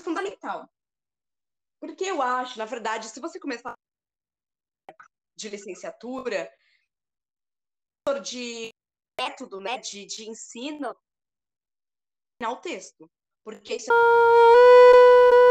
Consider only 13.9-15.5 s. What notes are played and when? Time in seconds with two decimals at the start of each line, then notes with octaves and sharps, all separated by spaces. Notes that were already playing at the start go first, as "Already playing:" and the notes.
Already playing: A#4
14.55 B4
14.93 B4
15.32 B4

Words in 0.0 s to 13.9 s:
fundamental. Porque eu acho, na verdade, se você começar de licenciatura, de método né, de, de ensino, o texto. Porque isso